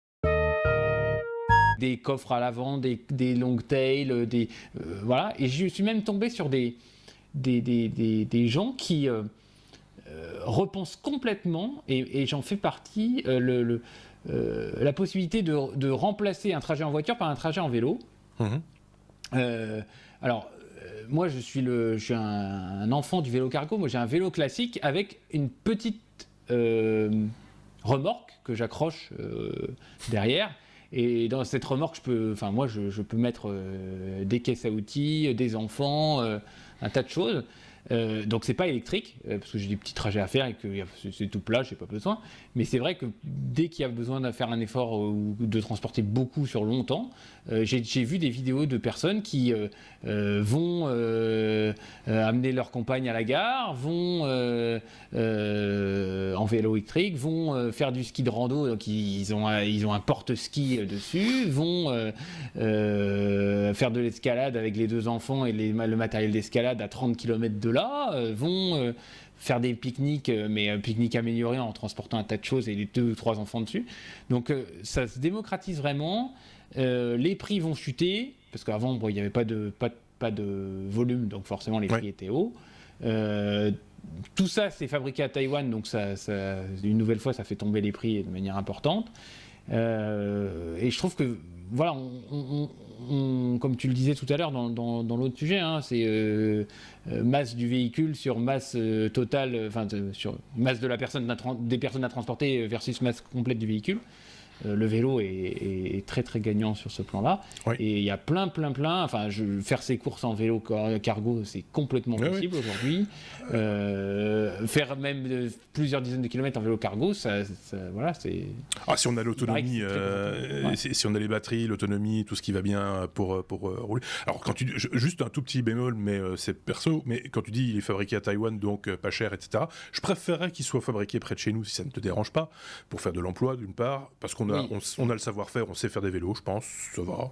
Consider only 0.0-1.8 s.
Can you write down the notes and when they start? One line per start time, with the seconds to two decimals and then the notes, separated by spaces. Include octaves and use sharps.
0.23 D#2 A4 D#5
0.65 D1 C#3 A#4
1.49 G#1 A#5 G#6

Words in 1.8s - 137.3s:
des coffres à l'avant, des, des long tails, euh, des voilà. Et je suis même tombé sur des des, des, des, gens qui repensent complètement, et, j'en fais partie, le, la possibilité de, de, remplacer un trajet en voiture par un trajet en vélo. Mmh. alors, moi, je suis, le, je suis un, un, enfant du vélo cargo. Moi, j'ai un vélo classique avec une petite remorque que j'accroche euh, derrière. Et dans cette remorque, je peux, enfin moi, je, peux mettre euh, des caisses à outils, des enfants, un tas de choses. Euh, donc c'est pas électrique euh, parce que j'ai des petits trajets à faire et que c'est tout plat, j'ai pas besoin. Mais c'est vrai que dès qu'il y a besoin de faire un effort euh, ou de transporter beaucoup sur longtemps, j'ai vu des vidéos de personnes qui vont amener leur compagne à la gare, vont en vélo électrique, vont faire du ski de rando, donc ils ont ils ont un porte-ski dessus, vont faire de l'escalade avec les deux enfants et le matériel d'escalade à 30 km de là euh, vont euh, faire des pique-niques, euh, mais pique-nique amélioré en transportant un tas de choses et les deux ou trois enfants dessus. Donc ça se démocratise vraiment. les prix vont chuter, parce qu'avant, il n'y avait pas de, pas, pas, de volume, donc forcément les prix étaient hauts. tout ça, c'est fabriqué à Taïwan, donc ça, une nouvelle fois, ça fait tomber les prix de manière importante. et je trouve que voilà, on, comme tu le disais tout à l'heure dans, l'autre sujet, hein, c'est euh, euh, masse du véhicule sur masse euh, totale, enfin sur masse de la personne des personnes à transporter versus masse complète du véhicule. Euh, le vélo est, très très gagnant sur ce plan-là. Et il y a plein plein plein. Enfin, je, faire ses courses en vélo cargo, c'est complètement possible aujourd'hui. Euh, faire même euh, plusieurs dizaines de kilomètres en vélo cargo, ça, voilà, c'est. Ah, si on a l'autonomie, si, on a les batteries, l'autonomie, tout ce qui va bien pour pour rouler. Alors quand tu juste un tout petit bémol, mais c'est perso. Mais quand tu dis il est fabriqué à Taïwan, donc pas cher, etc. Je préférerais qu'il soit fabriqué près de chez nous, si ça ne te dérange pas, pour faire de l'emploi d'une part, parce qu'on on, a le savoir-faire, on sait faire des vélos, je pense, ça va.